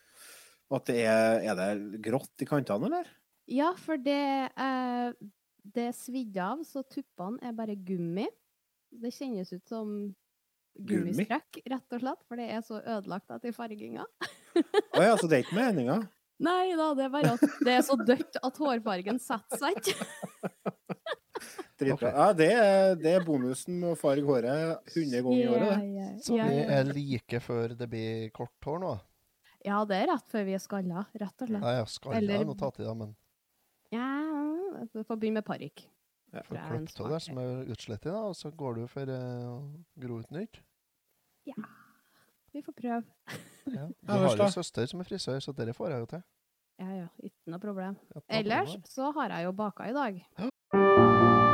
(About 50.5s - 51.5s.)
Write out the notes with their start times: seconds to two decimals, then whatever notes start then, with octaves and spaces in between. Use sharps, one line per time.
50.73 G3 D5
50.96 A#1
51.20 A#1